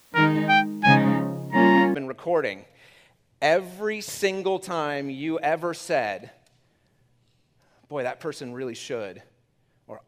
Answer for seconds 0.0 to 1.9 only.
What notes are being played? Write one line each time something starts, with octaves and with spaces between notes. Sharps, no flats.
D#3 G#3 D#4 A#4
G5
C#3 F3 G#3 D#4 G#5
G3 A#3 C#4 F4 A#5